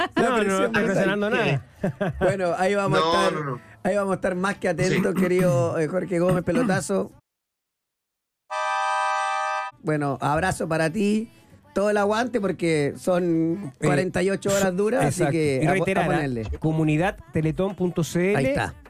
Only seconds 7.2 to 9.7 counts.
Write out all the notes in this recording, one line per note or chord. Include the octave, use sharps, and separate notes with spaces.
D#5 G5 A5 B5 D6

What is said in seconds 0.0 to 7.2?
No, no, no está presionando nada. Bueno, ahí vamos No, a estar. no, no. Ahí vamos a estar más que atentos, Sí. querido eh, Jorge Gómez Pelotazo.